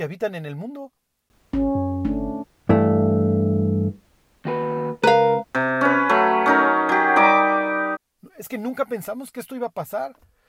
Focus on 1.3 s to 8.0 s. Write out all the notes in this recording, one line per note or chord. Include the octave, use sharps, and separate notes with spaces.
G#1 C#4
F#2
G1 A3 D4
G2 E3 A3
D#2 F#4 B4
C#2 A#4 B4 F5 A#5
C3
C#4 B4
F#3 A3
C#4 D#4 A#4
F#3 G4
G3 D#4 D6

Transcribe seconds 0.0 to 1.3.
habitan en el mundo.